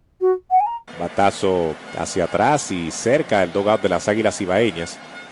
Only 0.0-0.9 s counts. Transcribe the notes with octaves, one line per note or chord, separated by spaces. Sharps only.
F#4
F#5
G#5
A#5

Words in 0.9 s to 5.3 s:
Batazo hacia atrás y cerca del dogout de las Águilas Ibaeñas.